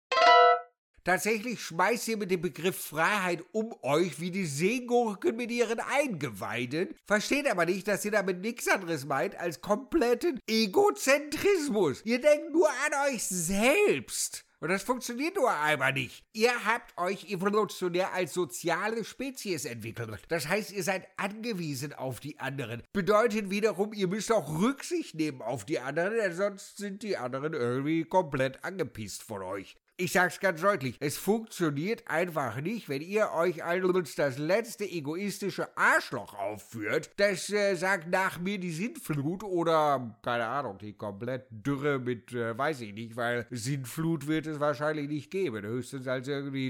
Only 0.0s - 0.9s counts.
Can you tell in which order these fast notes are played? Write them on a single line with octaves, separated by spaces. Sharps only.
C5 E5 F5 B4